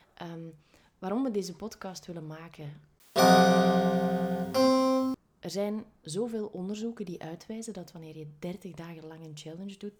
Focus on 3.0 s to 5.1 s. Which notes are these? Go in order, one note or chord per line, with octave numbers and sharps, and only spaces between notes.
B1 C3 F3 D#5 F#5 D6
C4